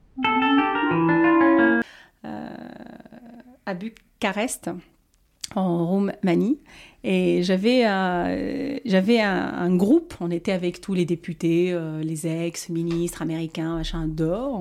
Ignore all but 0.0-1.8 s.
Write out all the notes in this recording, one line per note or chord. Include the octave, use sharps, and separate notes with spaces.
C4
B3 A4
C4
C#4 A4
D4 G4
A#4
F4
E3 E4
D4
F4
C#4
A#3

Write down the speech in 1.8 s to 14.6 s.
euh, à Bucarest en Roumanie. Et j'avais euh, j'avais un, groupe. On était avec tous les députés euh, les ex ministres américains machin dehors.